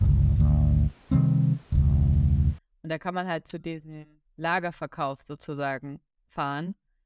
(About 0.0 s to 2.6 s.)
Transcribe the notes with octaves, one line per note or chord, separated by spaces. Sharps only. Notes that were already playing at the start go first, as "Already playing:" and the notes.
G1 C#2
G#1 D2
C3 D#3 G3 C4
E1 C#2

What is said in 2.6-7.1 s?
Und da kann man halt zu diesem Lagerverkauf sozusagen fahren.